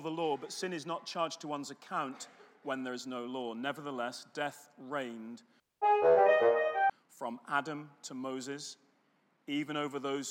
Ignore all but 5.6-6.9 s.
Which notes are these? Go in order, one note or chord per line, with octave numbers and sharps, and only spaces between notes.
G#4
E2
G3
D#5
A#2
D#5
G5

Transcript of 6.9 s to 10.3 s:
from Adam to Moses, even over those